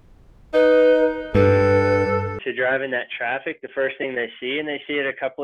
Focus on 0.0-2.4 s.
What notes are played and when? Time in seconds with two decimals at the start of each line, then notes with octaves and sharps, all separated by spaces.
0.54 D#4 B4
1.35 G2 A4 B4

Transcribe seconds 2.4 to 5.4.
So driving that traffic, the first thing they see, and they see it a couple